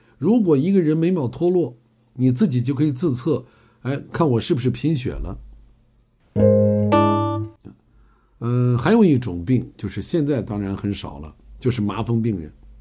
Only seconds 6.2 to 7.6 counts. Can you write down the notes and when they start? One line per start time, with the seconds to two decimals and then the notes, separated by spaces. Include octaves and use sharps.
6.36 G#2 G#3 A#4 C5
6.92 D4 E4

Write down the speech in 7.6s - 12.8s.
嗯，还有一种病，就是现在当然很少了，就是麻风病人。